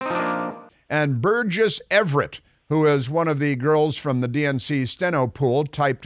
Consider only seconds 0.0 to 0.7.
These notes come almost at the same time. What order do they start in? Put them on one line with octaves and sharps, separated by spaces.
C4 D#4 F3 D4 A#3